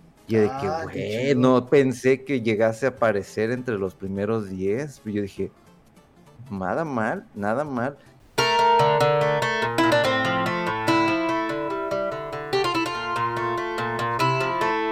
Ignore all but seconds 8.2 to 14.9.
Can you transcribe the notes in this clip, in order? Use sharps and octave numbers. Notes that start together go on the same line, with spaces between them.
A3 A#4
A3
D3
D3
A3
A3
A#2
E4
A#2
D4
A2 C4
F3
A3
A2
D3 E4
F3
A3
D3
G3
G3
D3
D3
A3 G4
F4
A3 E4
F4
A#2
A#2
A3
A3
A#2
A#2
C3 E4
F3
A3